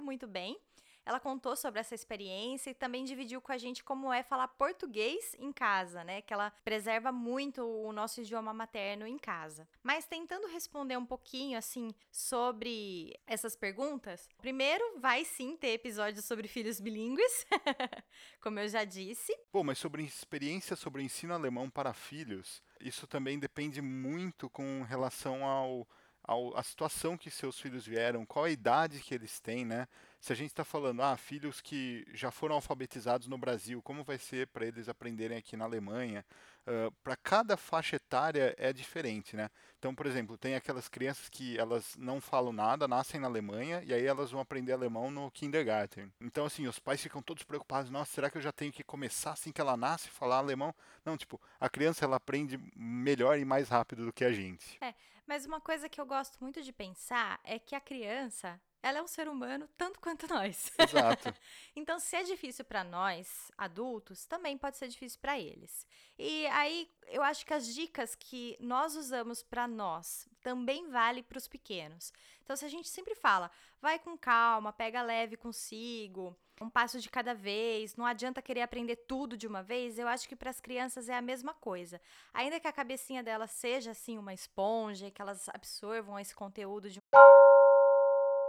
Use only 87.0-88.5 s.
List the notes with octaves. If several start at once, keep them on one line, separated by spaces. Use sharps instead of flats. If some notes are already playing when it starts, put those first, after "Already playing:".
C#5 G#5 A#5 C6 F6